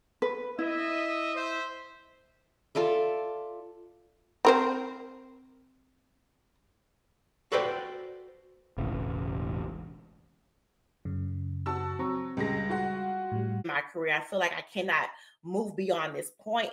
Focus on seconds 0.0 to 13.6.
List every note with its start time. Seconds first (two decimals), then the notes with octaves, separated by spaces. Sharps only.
0.22 B4
0.59 E4 D#5 E5
1.34 C5 E5
2.75 F4 A4 D5 E5
4.45 C4 A#4 C5
7.52 F#4 A4 B4 C5 D5 G5
8.78 E1 A1 C#3
11.05 F#2 C#3
11.66 F#4 A5 E6
11.99 F#3 C4 A#5 C#6
12.37 C#2 G3 G#3 A#6
12.69 F4 F#4 F#5
13.32 A2 G3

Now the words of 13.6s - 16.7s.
my career. I feel like i cannot move beyond this point